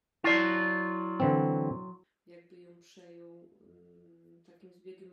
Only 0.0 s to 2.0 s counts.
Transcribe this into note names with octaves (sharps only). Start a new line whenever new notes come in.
F#3 E4 F4 D5
D3 E3 C4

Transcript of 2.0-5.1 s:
jakby ją przejął takim zbiegiem